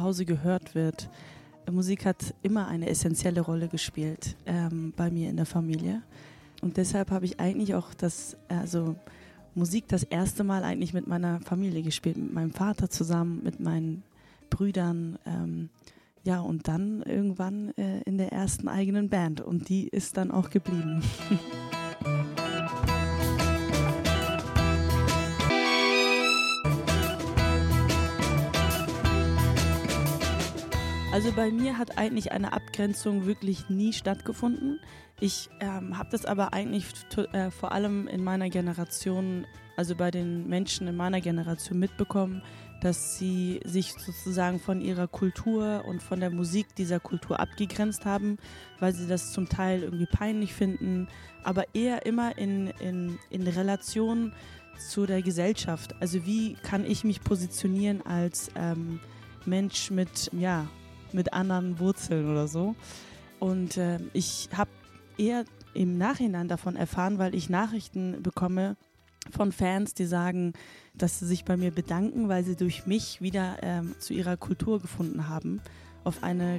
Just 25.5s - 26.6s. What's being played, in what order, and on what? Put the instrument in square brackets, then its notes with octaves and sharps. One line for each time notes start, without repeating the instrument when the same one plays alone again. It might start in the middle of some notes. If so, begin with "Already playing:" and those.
Already playing: [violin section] B3 E4 G4
C#6
D#6
E6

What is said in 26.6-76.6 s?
Also bei mir hat eigentlich eine Abgrenzung wirklich nie stattgefunden. Ich ähm, habe das aber eigentlich äh, vor allem in meiner Generation, also bei den Menschen in meiner Generation mitbekommen, dass sie sich sozusagen von ihrer Kultur und von der Musik dieser Kultur abgegrenzt haben, weil sie das zum Teil irgendwie peinlich finden, aber eher immer in, in, in Relation zu der Gesellschaft. Also wie kann ich mich positionieren als ähm, Mensch mit, ja, mit anderen Wurzeln oder so. Und äh, ich habe eher im Nachhinein davon erfahren, weil ich Nachrichten bekomme von Fans, die sagen, dass sie sich bei mir bedanken, weil sie durch mich wieder ähm, zu ihrer Kultur gefunden haben. Auf eine